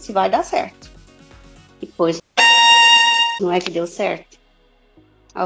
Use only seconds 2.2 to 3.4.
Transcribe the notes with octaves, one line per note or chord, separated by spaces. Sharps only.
A#5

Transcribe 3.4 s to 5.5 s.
não é que deu certo. Aí